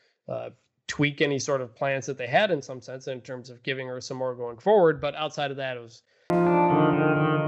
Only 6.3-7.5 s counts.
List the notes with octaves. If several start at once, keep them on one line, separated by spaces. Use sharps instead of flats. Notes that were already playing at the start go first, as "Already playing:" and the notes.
Already playing: F3 D#4
D4
D3 D#3
D#3
D#3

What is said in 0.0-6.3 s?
Uh, tweak any sort of plans that they had in some sense in terms of giving her some more going forward. But outside of that, it was